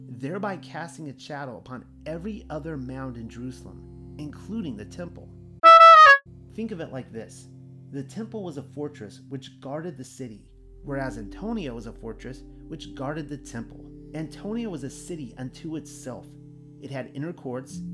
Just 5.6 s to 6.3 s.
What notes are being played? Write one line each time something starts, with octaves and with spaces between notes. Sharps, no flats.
E5
E5
D#5
C#5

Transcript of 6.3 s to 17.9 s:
Think of it like this the temple was a fortress which guarded the city, whereas Antonia was a fortress which guarded the temple. Antonia was a city unto itself. It had inner courts,